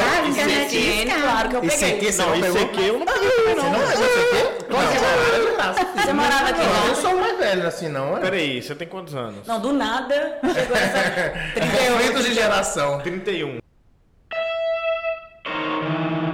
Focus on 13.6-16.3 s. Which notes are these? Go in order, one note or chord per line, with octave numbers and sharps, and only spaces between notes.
E5
D#4 A#4 C5 C#5
D#3 E3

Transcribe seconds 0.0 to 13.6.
casa internet de MSN, escada. claro que eu Isso peguei. aqui você Não, não isso pegou? aqui eu não peguei, Você não. não pegou isso aqui? Você Você morava aqui, Não, eu não? não sou mais velho assim, não. É? Peraí, você tem quantos anos? Não, do nada chegou essa 38. Conflitos de geração. 31.